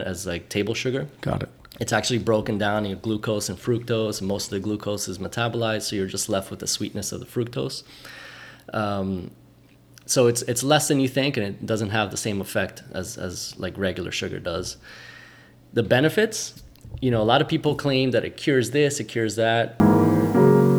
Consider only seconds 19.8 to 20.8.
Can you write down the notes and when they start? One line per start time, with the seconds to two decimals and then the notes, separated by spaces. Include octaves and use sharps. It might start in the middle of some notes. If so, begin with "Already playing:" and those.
Already playing: G#1 G#2 E3 A#3 E4
20.35 C#3 F#3 A#3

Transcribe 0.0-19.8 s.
as like table sugar. got it It's actually broken down into glucose and fructose, and most of the glucose is metabolized, so you're just left with the sweetness of the fructose. Um, so it's it's less than you think, and it doesn't have the same effect as as like regular sugar does. The benefits, you know, a lot of people claim that it cures this, it cures that.